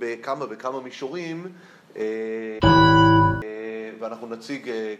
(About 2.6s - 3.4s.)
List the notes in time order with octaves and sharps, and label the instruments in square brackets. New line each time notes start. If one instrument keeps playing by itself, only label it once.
[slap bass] G#1 C3 [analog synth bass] E4 [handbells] C#5 D5 F#6 [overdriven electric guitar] B5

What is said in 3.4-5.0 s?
ואנחנו נציג, אה,